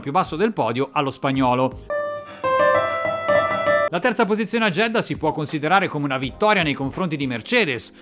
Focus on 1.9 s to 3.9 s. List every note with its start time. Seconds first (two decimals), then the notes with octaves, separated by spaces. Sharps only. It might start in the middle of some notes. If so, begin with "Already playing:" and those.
Already playing: D5
2.44 C5
2.59 D5
2.75 E5
3.05 E5
3.28 D5
3.35 E5
3.51 E5
3.66 D5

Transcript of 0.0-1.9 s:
più basso del podio allo spagnolo.